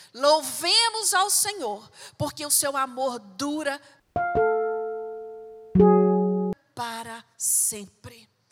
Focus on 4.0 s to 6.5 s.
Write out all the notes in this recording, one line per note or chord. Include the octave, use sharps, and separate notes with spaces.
F5
A4 F5
F#3 G#4